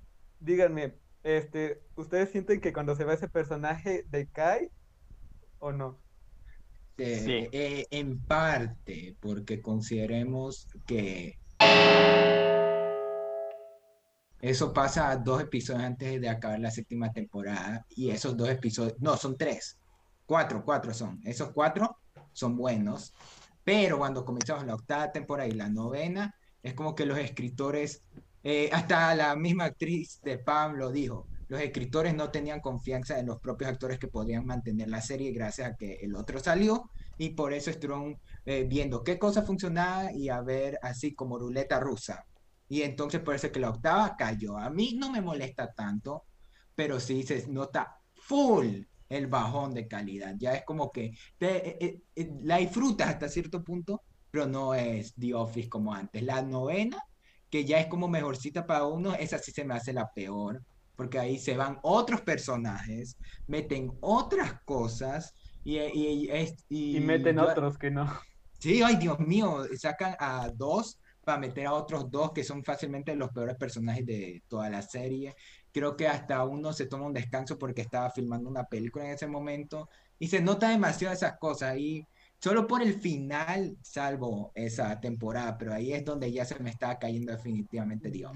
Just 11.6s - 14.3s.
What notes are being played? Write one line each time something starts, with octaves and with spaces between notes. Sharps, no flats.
G#4 A#4 C#5 E5 G5 A5